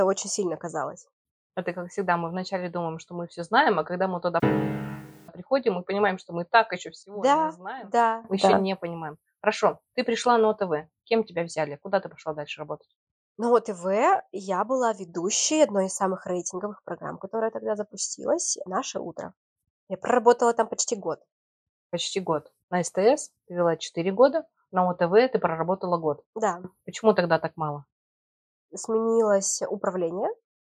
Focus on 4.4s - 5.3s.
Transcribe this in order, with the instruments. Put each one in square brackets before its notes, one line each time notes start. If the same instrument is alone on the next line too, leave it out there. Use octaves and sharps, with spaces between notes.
[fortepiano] C#2 G#2 D#3 G3 A4 B4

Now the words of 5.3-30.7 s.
приходим, мы понимаем, что мы так еще всего да, не знаем. Да, мы да. еще не понимаем. Хорошо, ты пришла на ОТВ. Кем тебя взяли? Куда ты пошла дальше работать? На ОТВ я была ведущей одной из самых рейтинговых программ, которая тогда запустилась, «Наше утро». Я проработала там почти год. Почти год. На СТС ты вела 4 года, на ОТВ ты проработала год. Да. Почему тогда так мало? Сменилось управление,